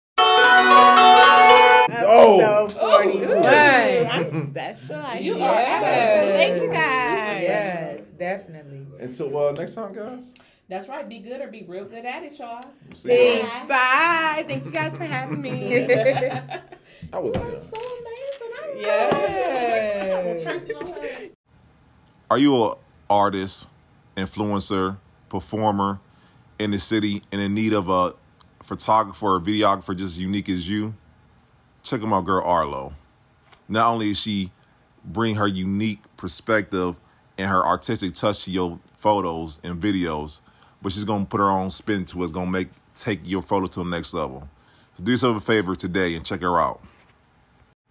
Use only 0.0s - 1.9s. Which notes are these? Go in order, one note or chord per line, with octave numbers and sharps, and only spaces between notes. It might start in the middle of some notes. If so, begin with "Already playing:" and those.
F#4 A4
B3
B4
F#4
C#5
B3
F#4 A4
B3
C#5
A4
B4
A4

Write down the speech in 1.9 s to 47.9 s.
go. Episode 41. I'm special. You am. are absolutely- Thank you guys. Yes, definitely. And so uh, next time, guys. That's right. Be good or be real good at it, y'all. See you. Thanks. Bye. Thank you guys for having me. I was You are so amazing. I Yes. Are you a artist, influencer, performer in the city and in need of a photographer or videographer just as unique as you? Check out my girl Rlo. Not only is she bring her unique perspective and her artistic touch to your photos and videos, but she's gonna put her own spin to it. It's gonna make take your photo to the next level. So do yourself a favor today and check her out.